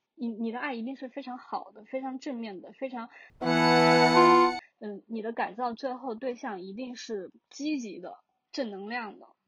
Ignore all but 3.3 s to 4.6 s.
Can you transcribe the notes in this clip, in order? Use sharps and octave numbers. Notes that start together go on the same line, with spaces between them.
E3 B3 F#5 A5 C#7
F4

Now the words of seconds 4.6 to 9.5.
嗯，你的改造最后对象一定是积极的、正能量的，